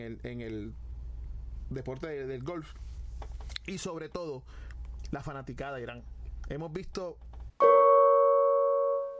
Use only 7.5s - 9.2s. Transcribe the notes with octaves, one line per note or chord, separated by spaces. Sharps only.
A#4 C#5 C#6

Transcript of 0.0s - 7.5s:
el en el deporte de, del golf. Y sobre todo la fanaticada Irán. Hemos visto